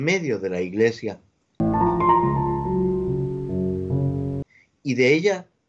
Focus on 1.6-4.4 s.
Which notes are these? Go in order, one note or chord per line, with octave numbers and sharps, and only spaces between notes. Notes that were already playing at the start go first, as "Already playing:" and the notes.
Already playing: A1
A5
F3 A#5
C6
A#5
C#2
A5
F#3
C#3
F#2
C#3